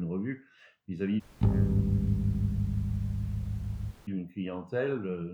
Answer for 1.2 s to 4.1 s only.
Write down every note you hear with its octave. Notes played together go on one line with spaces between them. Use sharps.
D1 G#1 G2